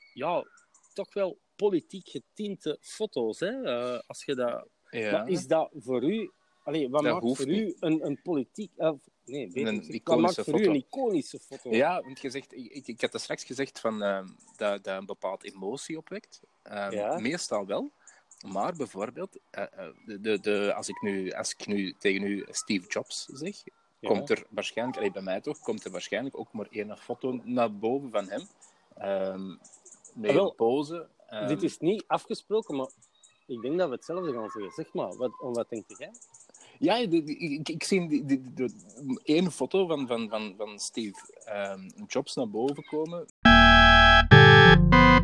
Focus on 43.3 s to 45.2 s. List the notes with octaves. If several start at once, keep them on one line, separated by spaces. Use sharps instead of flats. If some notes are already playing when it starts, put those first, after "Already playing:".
D#1 A#3 E5 G5 G#5
G2 A#2 D3 G4 A4 G#5
F#1 D3 F3
B3 C5